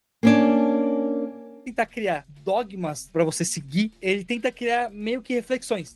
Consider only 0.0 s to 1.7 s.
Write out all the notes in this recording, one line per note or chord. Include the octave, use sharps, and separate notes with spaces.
A#3 C#4 D4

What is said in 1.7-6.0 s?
tentar criar dogmas para você seguir, ele tenta criar meio que reflexões.